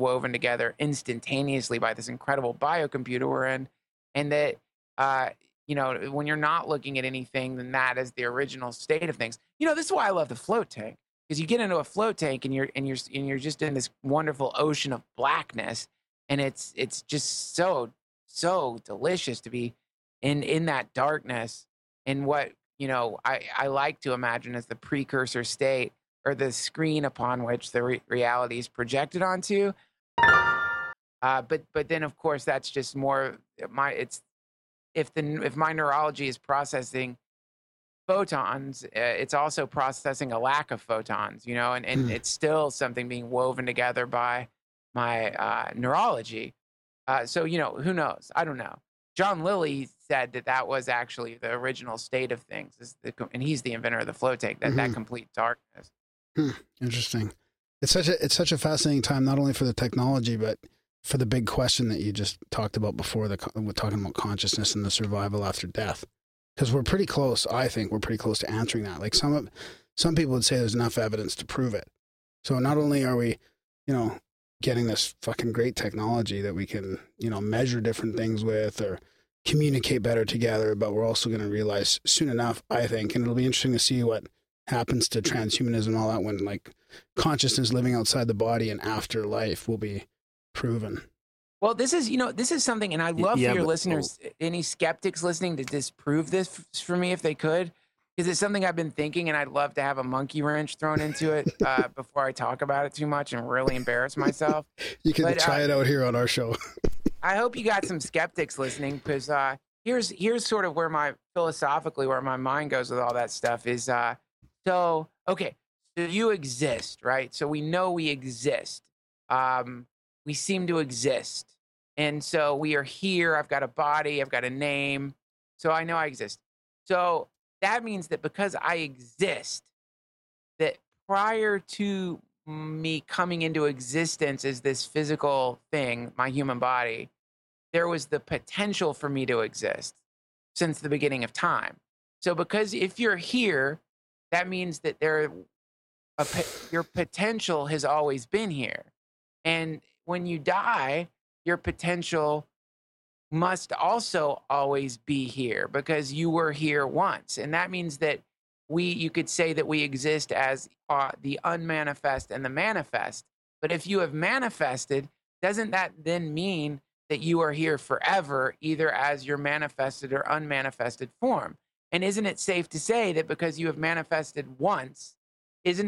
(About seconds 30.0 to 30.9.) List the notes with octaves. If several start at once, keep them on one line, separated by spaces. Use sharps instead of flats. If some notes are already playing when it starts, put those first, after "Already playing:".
A#5
A6
F6
D6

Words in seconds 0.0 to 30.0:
woven together instantaneously by this incredible biocomputer we're in and that uh, you know, when you're not looking at anything, then that is the original state of things. You know, this is why I love the float tank because you get into a float tank and you're and you're and you're just in this wonderful ocean of blackness, and it's it's just so so delicious to be in in that darkness and what you know I I like to imagine as the precursor state or the screen upon which the re- reality is projected onto.